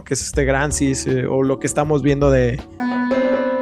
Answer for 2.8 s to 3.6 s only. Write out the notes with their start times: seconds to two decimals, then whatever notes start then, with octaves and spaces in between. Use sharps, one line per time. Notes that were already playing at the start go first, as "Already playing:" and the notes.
Already playing: B3
2.92 B3
3.11 C4
3.22 D4
3.33 C4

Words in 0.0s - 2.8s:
Que es este Grancis, eh, o lo que estamos viendo de,